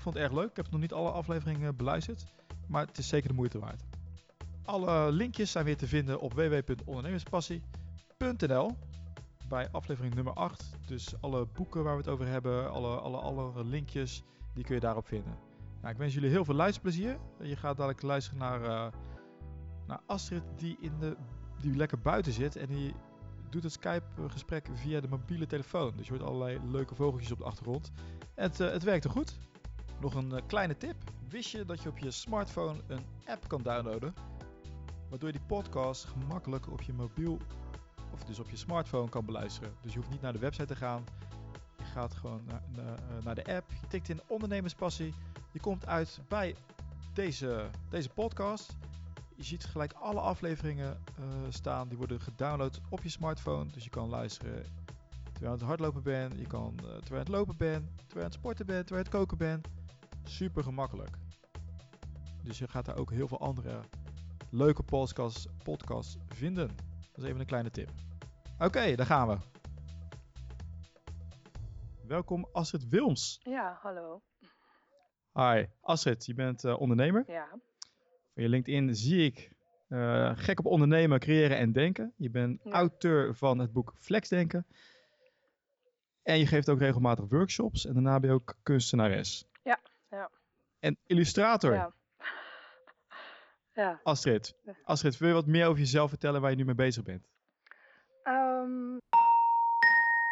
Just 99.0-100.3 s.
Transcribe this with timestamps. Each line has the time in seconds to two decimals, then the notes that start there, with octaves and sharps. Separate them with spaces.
99.13 A#5
99.83 A#6